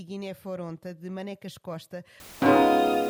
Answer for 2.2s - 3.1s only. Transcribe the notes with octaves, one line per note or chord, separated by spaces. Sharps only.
B2 G#3 C#4 D#4 F4 A#4 D#6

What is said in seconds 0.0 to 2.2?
Guiné Foronta, de Manecas Costa.